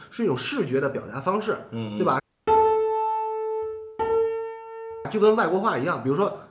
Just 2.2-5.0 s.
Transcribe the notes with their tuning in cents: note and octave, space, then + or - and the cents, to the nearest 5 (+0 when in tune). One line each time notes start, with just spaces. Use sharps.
A4 -5
A4 +40